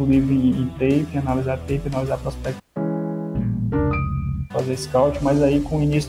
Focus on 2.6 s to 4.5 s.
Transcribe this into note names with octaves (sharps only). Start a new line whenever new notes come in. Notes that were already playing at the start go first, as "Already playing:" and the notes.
E3 G#3 C#4
A1 A#2 G3
F1 C#2 D4 A#4
D#6 D7